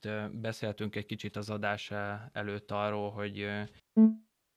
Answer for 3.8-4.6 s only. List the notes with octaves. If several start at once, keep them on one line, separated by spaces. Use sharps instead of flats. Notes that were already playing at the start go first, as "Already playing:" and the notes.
A3